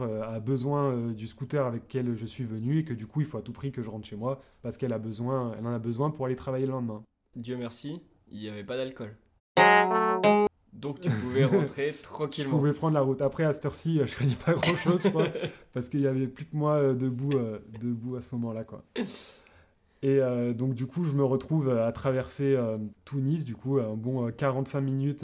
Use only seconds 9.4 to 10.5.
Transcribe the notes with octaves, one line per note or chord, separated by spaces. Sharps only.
F#3 G#3
A3
G#3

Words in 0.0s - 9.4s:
a besoin du scooter avec lequel je suis venu et que du coup, il faut à tout prix que je rentre chez moi parce qu'elle a besoin, elle en a besoin pour aller travailler le lendemain. Dieu merci, il n'y avait pas d'alcool.